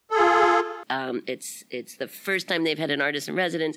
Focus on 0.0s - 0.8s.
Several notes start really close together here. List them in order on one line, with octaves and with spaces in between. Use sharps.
A4 G#4 F4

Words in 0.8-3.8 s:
Um, it's, it's the first time they've had an artist in residence.